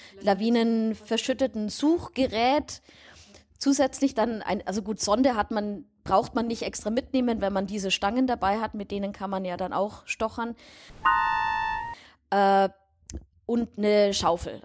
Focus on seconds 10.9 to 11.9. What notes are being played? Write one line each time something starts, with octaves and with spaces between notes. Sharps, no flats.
A5 A#5 C6 D#6 F#6 A#6 F7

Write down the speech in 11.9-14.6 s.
Äh, und eine Schaufel.